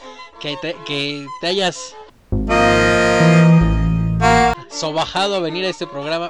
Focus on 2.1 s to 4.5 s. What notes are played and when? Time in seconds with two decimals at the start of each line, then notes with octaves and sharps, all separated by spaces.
2.32 G#1
2.50 F3 A#3 D#5
3.20 E3
3.61 A1
4.22 A#3 F#4